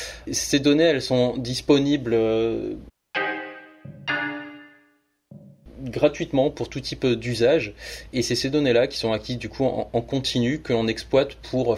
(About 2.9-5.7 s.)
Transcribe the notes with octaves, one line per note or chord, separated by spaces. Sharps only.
D#4 G4 C5 F#5 G#5
D4 G#4 F5 A#5